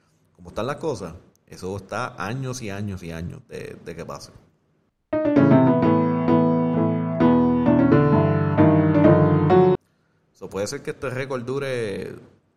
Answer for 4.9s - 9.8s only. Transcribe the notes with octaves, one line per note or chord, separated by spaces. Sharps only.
D#4
D4
A2 C#3 E3 C#4
C3 C4
B3
A2 E3 B3
A2 E3 B3
A2 E3
E2 B2 B3
E2 B2 D4
C#4
D3 D4
G2 E3
G2 D#3 E3 D#4
D4
G2 D3 D#3 F3 D#4
D3 F3 F#3 F#4